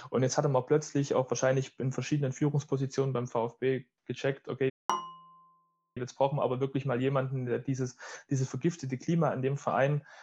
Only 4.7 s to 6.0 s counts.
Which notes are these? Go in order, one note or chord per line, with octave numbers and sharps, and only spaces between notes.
C6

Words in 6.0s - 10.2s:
jetzt brauchen wir aber wirklich mal jemanden, der dieses, dieses vergiftete Klima in dem Verein